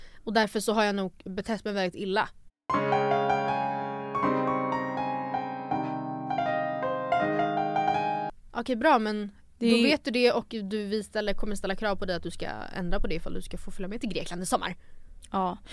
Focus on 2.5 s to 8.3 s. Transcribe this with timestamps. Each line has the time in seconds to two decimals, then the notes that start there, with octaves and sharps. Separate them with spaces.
2.70 C6
2.73 C#3 G#3 C#4 C#6
2.92 G5
3.11 F5
3.30 G5
3.48 G#5
4.15 C#6
4.23 C#3 G3 C4 D#4 C6
4.47 C#6
4.72 A#5
4.97 G#5
5.34 G5
5.71 C3 D#3 G3 G5
6.30 G5
6.38 F5
6.46 D#5
6.82 C5
7.12 F5
7.20 D#3 G#3 D#4 D#5
7.39 F5
7.57 G5
7.76 G5
7.88 G5
7.94 G#5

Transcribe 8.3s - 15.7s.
Okej bra men Det då vet du det och du, vi ställer, kommer ställa krav på dig att du ska ändra på det ifall du ska få följa med till Grekland i sommar. Ja.